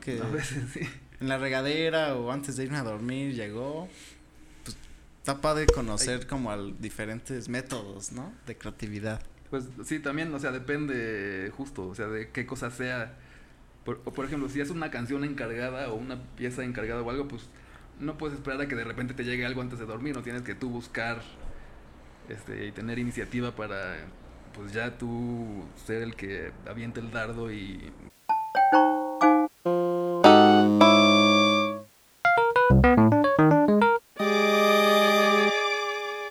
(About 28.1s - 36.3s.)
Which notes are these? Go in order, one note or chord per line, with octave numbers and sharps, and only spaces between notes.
A5
C#5 G5
D#4 C5 G5 A#5 C#6
D#4 C5 F5 G#5 D6
F3
G#2 D#4 F#4 G4 A4 F#5
E4 C#5 D6
F5
A#4
B4
C2
B3
A2
D4
C#5
D#3
D4
G#3
A#4
G#3 G4 G#4 D5 D#5 D6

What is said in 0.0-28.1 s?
Que A veces sí. en la regadera o antes de irme a dormir llegó. Está padre conocer Ay. como al diferentes métodos, ¿no? De creatividad. Pues sí, también, o sea, depende justo, o sea, de qué cosa sea. Por, o por ejemplo, si es una canción encargada o una pieza encargada o algo, pues no puedes esperar a que de repente te llegue algo antes de dormir, no tienes que tú buscar este y tener iniciativa para pues ya tú ser el que aviente el dardo y